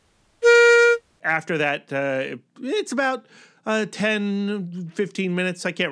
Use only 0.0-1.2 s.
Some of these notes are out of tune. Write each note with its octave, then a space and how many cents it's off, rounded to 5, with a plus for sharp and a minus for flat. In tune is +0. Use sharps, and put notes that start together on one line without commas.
A#4 +25